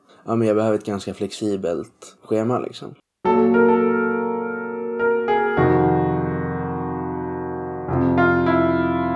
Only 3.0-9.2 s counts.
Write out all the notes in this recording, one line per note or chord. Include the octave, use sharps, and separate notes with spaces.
A#2 F#3 A4
A#4
A4
A#4
G#4
F2 C3 D#3 F#4
F2 C3 F3
F4
E4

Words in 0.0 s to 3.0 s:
ja, men jag behöver ett ganska flexibelt schema liksom.